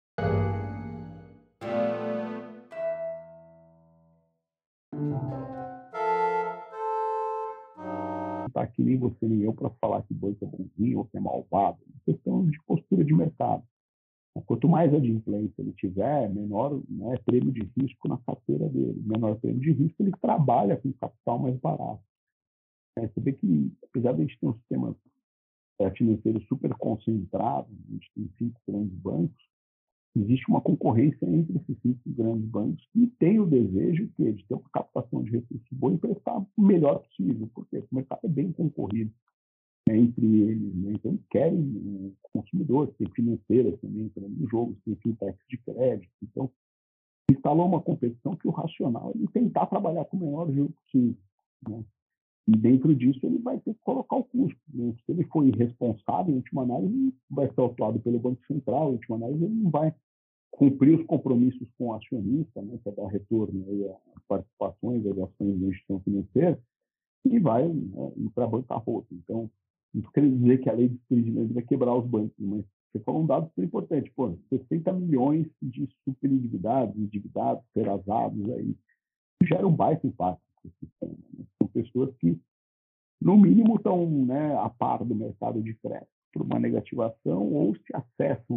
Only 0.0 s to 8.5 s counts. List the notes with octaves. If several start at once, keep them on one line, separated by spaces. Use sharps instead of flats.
A1 G2 A#3 G#4 F#6 C#7
A#2 F3 G3 A3 B3 C4 E5
E2 E5
D3
C2
C4
F#5
F3 A4 A#4 E5 F5
A4 C5
G2 F#3 D#4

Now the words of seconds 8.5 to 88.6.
está aqui nem você nem eu para falar que banco é bonzinho ou que é malvado. É questão de postura de mercado. Quanto mais adimplência ele tiver, menor né, prêmio de risco na carteira dele. Menor prêmio de risco, ele trabalha com capital mais barato. É, você vê que, apesar de a gente ter um sistema é, financeiro super concentrado, a gente tem cinco grandes bancos, existe uma concorrência entre esses cinco grandes bancos que tem o desejo de ter uma captação de recursos boa e prestar o melhor possível, porque o mercado é bem concorrido entre eles. Né? Então, querem o consumidor, tem financeiras também entrando no jogo, tem fintechs de crédito. Então, instalou uma competição que o racional é tentar trabalhar com o menor juro possível. Né? E dentro disso ele vai ter que colocar o custo. Né? Se ele for irresponsável, em última análise, vai ser autuado pelo Banco Central, em última análise, ele não vai cumprir os compromissos com o acionista, né, que é dar retorno aí às participações, às ações da instituição financeira, e vai né, ir para a bancarrota. Então, não quer dizer que a lei de superendividamento vai quebrar os bancos, mas você falou um dado super importante. Pô, 60 milhões de superendividados, endividados, terazados aí, gera um baixo impacto no sistema. Né? São pessoas que no mínimo estão né, a par do mercado de crédito por uma negativação ou se acessam